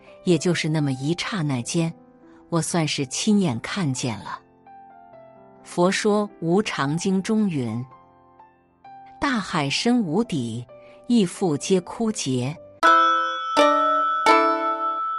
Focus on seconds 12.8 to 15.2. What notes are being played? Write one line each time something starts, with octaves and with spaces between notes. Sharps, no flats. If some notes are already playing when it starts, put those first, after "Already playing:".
E4 C5 E6 F#6
D4 D5 D#5
D4 E4 A4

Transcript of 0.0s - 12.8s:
也就是那么一刹那间，我算是亲眼看见了。”佛说《无常经》中云：“大海深无底，亦复皆枯竭；